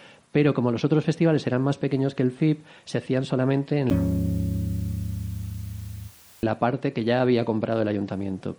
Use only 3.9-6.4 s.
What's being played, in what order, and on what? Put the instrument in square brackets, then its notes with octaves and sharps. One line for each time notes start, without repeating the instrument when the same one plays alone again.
[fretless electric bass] D#2 G#2 F3 C#4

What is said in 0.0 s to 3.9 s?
Pero como los otros festivales eran más pequeños que el FIP, se hacían solamente en